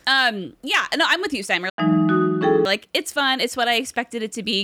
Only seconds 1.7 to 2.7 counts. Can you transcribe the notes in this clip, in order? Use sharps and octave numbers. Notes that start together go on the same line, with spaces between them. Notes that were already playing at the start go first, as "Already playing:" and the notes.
E3 F#3 G#3 D#4
F#4 D#6
C#4 E4 G#4 A4 G5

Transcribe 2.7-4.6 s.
Like, it's fun. It's what I expected it to be.